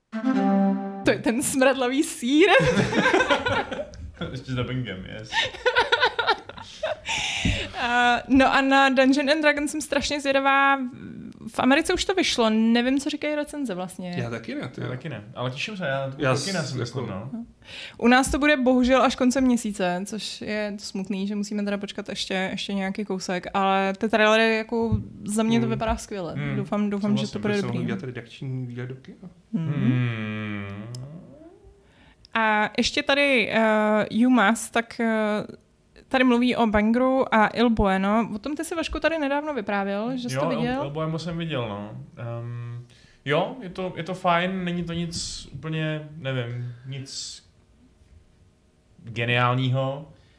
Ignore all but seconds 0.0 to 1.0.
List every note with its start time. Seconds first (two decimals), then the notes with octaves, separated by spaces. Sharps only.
0.13 A3
0.24 C4
0.35 G3